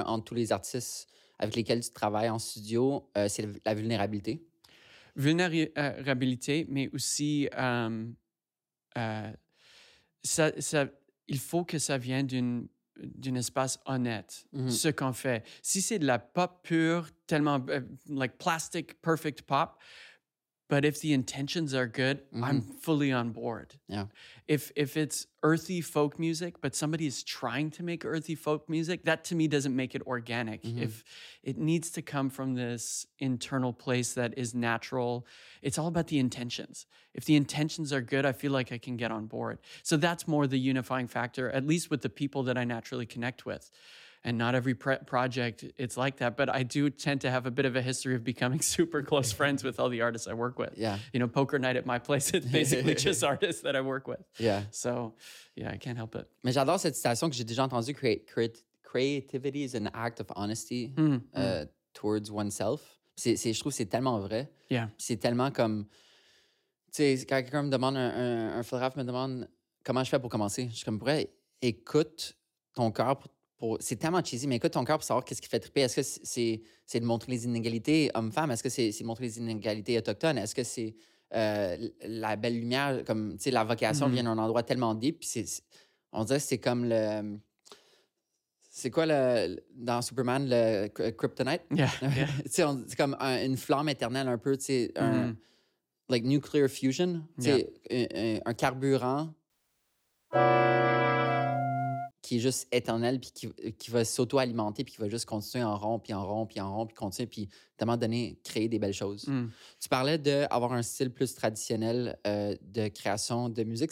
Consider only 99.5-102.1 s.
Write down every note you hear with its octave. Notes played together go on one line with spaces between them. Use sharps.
C3 A#3 D4 E4 F4 C#5 D5 F#5
F5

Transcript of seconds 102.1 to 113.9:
qui est juste éternel, puis qui, qui va s'auto-alimenter, puis qui va juste continuer en rond, puis en rond, puis en rond, puis continuer, puis à un moment donné, créer des belles choses. Hmm. Tu parlais d'avoir un style plus traditionnel euh, de création de musique.